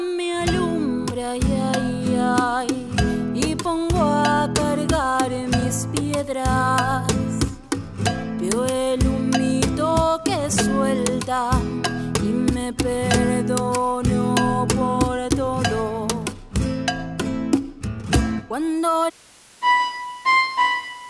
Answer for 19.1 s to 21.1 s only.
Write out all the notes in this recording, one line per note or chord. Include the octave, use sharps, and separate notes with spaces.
B5
C6
B5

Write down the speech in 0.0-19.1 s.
me alumbra, ay, ay, ay, mis piedras, veo el humito que suelta y me perdono por todo. Cuando